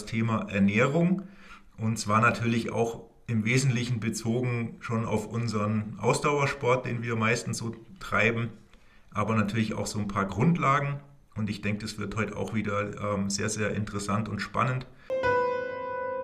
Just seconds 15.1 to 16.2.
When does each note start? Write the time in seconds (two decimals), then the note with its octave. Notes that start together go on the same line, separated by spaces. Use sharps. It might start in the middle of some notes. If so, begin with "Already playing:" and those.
Already playing: C5
15.23 B4